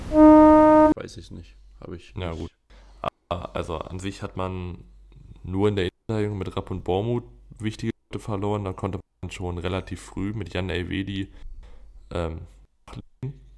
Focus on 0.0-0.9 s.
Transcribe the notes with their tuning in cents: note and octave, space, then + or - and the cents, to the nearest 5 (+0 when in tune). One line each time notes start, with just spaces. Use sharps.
D#4 -20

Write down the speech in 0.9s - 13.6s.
weiß ich nicht. Habe ich. Ja, gut. Also an sich hat man nur in der Innenverteidigung mit Rapp und Bormuth wichtige Leute verloren. Da konnte man schon relativ früh mit Jan Elvedi ähm,